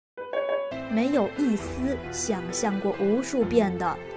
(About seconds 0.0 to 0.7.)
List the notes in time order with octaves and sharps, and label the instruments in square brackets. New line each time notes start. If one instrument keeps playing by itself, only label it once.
[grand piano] B4
C#5
C#5